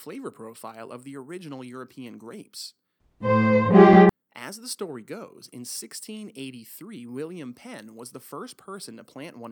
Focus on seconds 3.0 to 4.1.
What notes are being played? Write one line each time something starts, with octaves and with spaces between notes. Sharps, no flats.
A2 C5
F#3 G#3 F4 G4 G#4